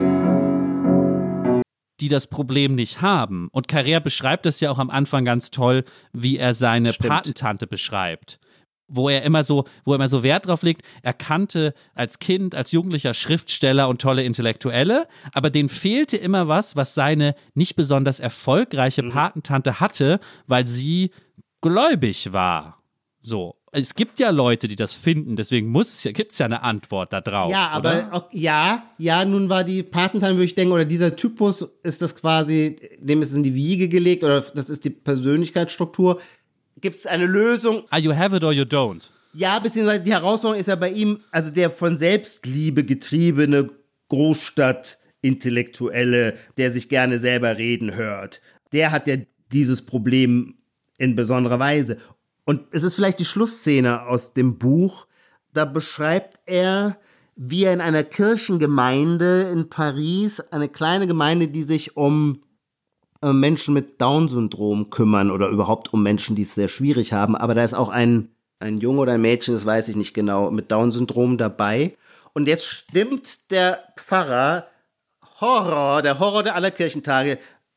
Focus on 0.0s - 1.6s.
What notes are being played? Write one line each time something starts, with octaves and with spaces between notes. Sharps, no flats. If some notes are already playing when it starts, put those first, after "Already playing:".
Already playing: F#2 C#3 F#3 B3 E4
F#2 C#3 F#3 B3 E4
F#2 C#3 F#3 B3 E4
B2